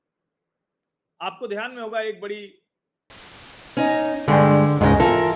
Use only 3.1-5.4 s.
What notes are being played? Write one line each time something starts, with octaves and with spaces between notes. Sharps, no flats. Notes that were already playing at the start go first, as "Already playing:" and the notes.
C#4 D#4
G2 D3 G#3 G5
C#2 G#2 D#3 G#3 D#5
E3 F4 A4 A#4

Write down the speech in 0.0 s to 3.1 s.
आपको ध्यान में होगा, एक बड़ी